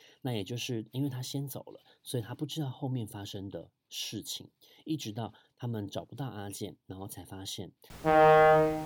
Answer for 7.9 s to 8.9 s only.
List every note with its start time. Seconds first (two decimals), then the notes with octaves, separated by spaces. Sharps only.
8.05 D#3